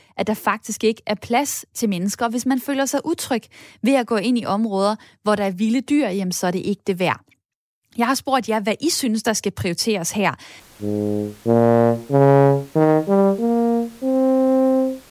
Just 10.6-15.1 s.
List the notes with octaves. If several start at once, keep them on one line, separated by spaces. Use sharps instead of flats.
G#2
A#2
C#3
D#3
G3
A#3
C4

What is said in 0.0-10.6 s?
at der faktisk ikke er plads til mennesker. hvis man føler sig utryg ved at gå ind i områder, hvor der er vilde dyr, jamen så er det ikke det værd. Jeg har spurgt jer, hvad I synes, der skal prioriteres her.